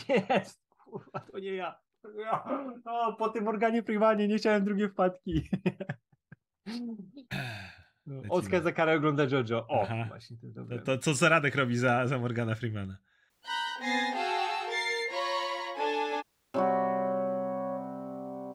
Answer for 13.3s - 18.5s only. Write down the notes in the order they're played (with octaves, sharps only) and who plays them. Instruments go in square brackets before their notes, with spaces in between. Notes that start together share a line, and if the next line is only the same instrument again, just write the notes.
[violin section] A#5 B5 F#6 G6
B3 C4 G#5 A6 A#6 C7
F#4 G#4 F5 G5 A5 E6
A#4 A6 C7
F4 C#5 A#5 B5 C#6
D4 A4 G#5
[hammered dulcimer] C3 G3 F#4 [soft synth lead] C#5